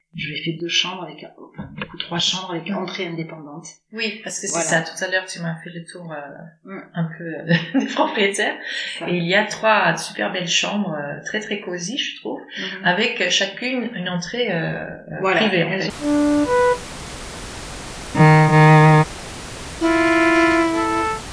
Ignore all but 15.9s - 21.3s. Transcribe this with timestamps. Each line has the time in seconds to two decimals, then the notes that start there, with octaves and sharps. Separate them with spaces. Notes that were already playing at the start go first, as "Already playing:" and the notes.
16.01 D4
16.46 B4
18.16 D#3
18.51 D#3
19.81 E4 F4
20.74 A4